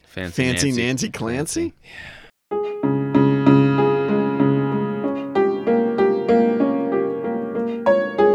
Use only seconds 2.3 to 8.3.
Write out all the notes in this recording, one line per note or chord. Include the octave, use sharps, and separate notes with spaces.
G#4
C#3
C#3
C#3
G#4
G#3
C#3
G#3
C#4
G4
A#3
G4
A#3
C#4
G4
A#3
A#3
C#5
G#4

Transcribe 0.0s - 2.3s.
Fancy, Fancy Nancy, Clancy. Yeah.